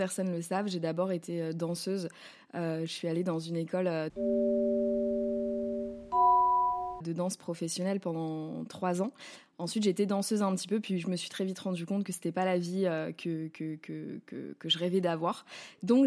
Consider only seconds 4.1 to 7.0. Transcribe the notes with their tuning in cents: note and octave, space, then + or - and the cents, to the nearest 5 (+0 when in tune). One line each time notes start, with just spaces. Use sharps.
A#3 +0 G4 +0 D5 +0
F#4 +0 F#5 -40 B5 +0